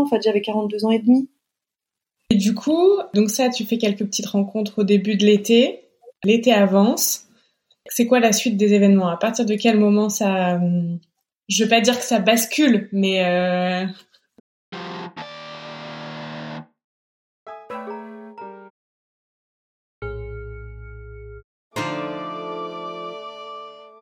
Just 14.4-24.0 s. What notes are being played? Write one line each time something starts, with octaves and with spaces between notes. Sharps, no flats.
F3 G3
D#2 D5
A4 E5 G#5 D#6
A3 B4 C#5 D5 G5 E6
G#4 A#5
G3 A#4 A#5
A#1 A2 G#4 F6 C#7
D3 F3 A3 D4 D#4 C5 D5 D6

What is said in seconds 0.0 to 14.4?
En fait, j'avais 42 ans et demi. Et du coup, donc ça, tu fais quelques petites rencontres au début de l'été. L'été avance. C'est quoi la suite des événements? À partir de quel moment ça Je veux pas dire que ça bascule, mais euh,